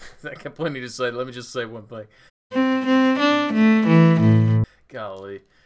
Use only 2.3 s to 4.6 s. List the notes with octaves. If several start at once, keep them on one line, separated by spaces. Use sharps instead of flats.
C4
C4
D4
A3
E3
A2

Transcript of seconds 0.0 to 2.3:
I got plenty to say. Let me just say one thing.